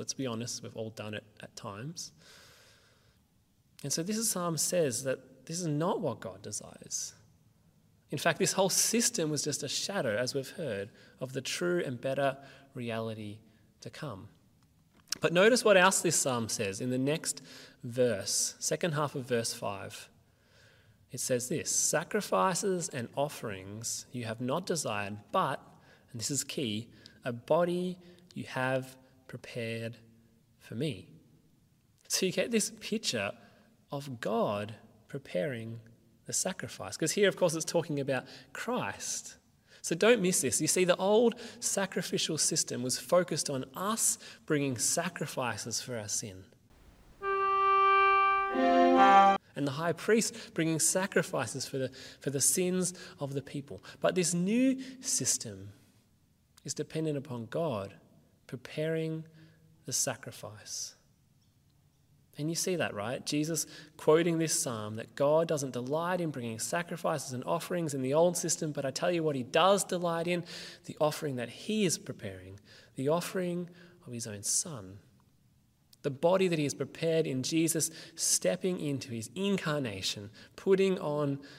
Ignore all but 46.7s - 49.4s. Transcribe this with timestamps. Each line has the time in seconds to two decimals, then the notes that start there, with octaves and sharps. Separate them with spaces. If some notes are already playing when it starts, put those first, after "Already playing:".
47.23 G4
48.53 C4 F4
48.98 G3 G5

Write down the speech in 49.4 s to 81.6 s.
and the high priest bringing sacrifices for the, for the sins of the people. But this new system is dependent upon God preparing the sacrifice. And you see that, right? Jesus quoting this psalm that God doesn't delight in bringing sacrifices and offerings in the old system, but I tell you what, He does delight in the offering that He is preparing, the offering of His own Son. The body that He has prepared in Jesus, stepping into His incarnation, putting on